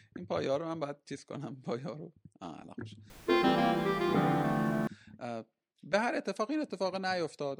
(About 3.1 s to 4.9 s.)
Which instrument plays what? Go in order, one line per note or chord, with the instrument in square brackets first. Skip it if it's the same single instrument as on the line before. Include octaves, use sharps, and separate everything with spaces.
[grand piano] A3 C4 [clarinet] F4
[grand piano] E3 G3 [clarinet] C4
[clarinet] A#3
G4
F4
[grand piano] E3
[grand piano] D3 F3 [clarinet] C4
[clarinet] A3
A3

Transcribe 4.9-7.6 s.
به هر اتفاق این اتفاق نیفتاد.